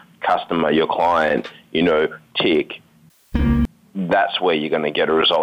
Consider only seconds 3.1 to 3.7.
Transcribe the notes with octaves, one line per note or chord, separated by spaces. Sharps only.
C#2 A#3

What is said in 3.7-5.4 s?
that's where you're going to get a result.